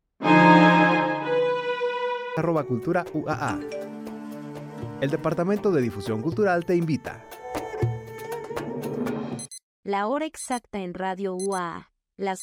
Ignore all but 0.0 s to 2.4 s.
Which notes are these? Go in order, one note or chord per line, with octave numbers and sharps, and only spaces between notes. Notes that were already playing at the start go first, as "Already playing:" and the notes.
D3 F3 D#4 C5 G#5 A#5
B4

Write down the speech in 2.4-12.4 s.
arroba cultura UAA. El Departamento de Difusión Cultural te invita. La hora exacta en Radio UAA, las